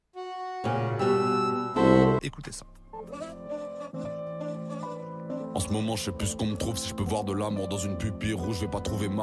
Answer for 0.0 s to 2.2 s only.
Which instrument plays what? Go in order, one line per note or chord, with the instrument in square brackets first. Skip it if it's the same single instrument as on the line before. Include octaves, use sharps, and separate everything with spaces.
[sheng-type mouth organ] F#4
[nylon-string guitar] A#2 C#3
[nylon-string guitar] B2 G3 [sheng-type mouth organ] E6
[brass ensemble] C2 [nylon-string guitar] E4 A4 [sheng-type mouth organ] F#4 C5 E5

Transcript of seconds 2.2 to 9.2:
Écoutez ça. En ce moment, je sais plus ce qu'on me trouve. Si je peux voir de l'amour dans une pupille rouge, je vais pas trouver ma